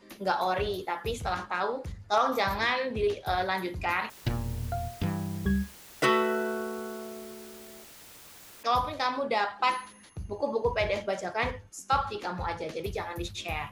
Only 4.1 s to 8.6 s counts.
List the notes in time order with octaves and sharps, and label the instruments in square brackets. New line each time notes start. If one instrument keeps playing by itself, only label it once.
[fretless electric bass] E1 A#2
[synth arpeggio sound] F5
[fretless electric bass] G2 E3
[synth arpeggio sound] C#2 G3 G#6
[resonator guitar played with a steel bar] A3 F#4 B4 E5